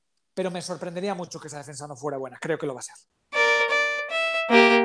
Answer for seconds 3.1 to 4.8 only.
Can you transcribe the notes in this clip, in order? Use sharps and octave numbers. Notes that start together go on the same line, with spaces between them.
A#4 D5
D5
E5
A#3 G4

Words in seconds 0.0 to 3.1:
pero me sorprendería mucho que esa defensa no fuera buena. Creo que lo va a ser.